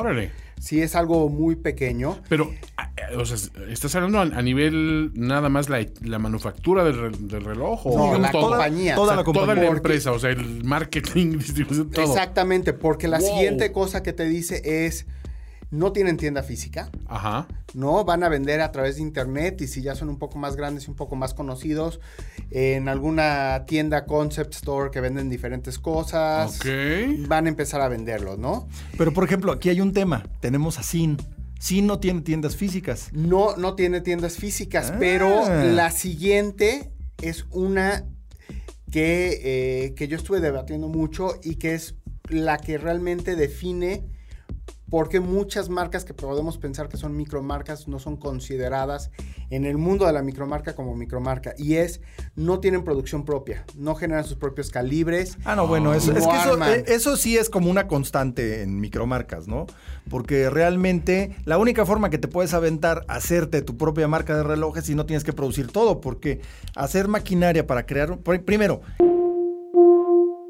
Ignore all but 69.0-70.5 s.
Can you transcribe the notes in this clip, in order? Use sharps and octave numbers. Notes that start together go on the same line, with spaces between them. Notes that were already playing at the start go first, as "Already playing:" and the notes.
Already playing: F4
F4